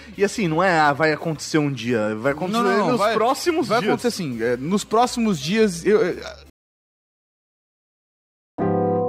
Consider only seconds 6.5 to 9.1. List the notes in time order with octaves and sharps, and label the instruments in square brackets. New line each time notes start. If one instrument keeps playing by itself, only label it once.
[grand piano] G#2 F3 G4 [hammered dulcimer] B3 F4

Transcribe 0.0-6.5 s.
e assim, não é, ah, vai acontecer um dia, vai acontecer nos vai- próximos vai dias. acontecer assim, é, nos próximos dias, eu- é,